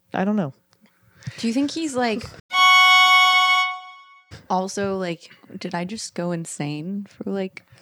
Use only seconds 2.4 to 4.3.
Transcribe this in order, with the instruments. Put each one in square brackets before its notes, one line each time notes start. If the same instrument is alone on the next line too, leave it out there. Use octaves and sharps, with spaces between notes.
[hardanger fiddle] F#5 C#6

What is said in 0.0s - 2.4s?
I don't know. Do you think he's like